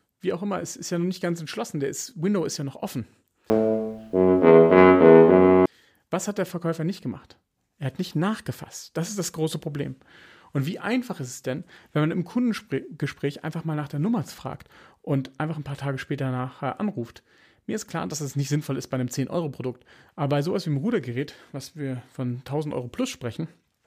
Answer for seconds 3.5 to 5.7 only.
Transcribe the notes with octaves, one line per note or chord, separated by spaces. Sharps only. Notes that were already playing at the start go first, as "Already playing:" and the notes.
Already playing: A2
F#2
E2
F#2
E2
F#2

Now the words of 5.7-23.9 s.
Was hat der Verkäufer nicht gemacht? Er hat nicht nachgefasst. Das ist das große Problem. Und wie einfach ist es denn, wenn man im Kundengespräch einfach mal nach der Nummer fragt und einfach ein paar Tage später nachher anruft? Mir ist klar, dass es nicht sinnvoll ist bei einem 10-Euro-Produkt, aber bei sowas wie einem Rudergerät, was wir von 1000 Euro plus sprechen,